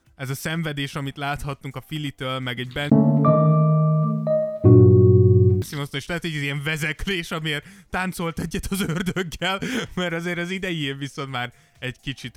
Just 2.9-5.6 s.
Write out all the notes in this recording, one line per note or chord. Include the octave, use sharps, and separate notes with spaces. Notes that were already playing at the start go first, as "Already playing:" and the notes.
D3 A3 A#3 C#4
D#3 A3 D#5 D6
D#5
G2 A#2 F#3 F#4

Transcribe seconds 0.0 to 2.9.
ez a szenvedés, amit láthattunk a Filitől, meg egy Ben